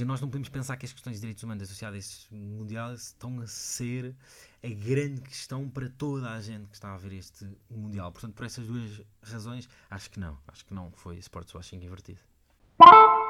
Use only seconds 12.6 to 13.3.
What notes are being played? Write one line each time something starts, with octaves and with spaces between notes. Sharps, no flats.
E4
F4
A4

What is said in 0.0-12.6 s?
nós não podemos pensar que as questões de direitos humanos associadas a este Mundial estão a ser a grande questão para toda a gente que está a ver este Mundial. Portanto, por essas duas razões, acho que não. Acho que não foi sports washing invertido.